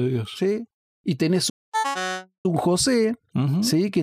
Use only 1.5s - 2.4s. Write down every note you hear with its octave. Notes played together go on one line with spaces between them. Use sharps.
A4
C#4
F#3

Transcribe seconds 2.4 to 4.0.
un José. ¿sí? que